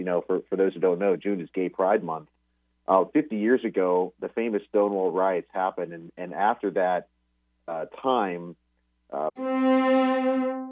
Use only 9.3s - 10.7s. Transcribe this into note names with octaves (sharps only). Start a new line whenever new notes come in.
C4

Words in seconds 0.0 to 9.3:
know for for those who don't know, June is Gay Pride Month. Uh, 50 years ago, the famous Stonewall riots happened, and and after that time, uh,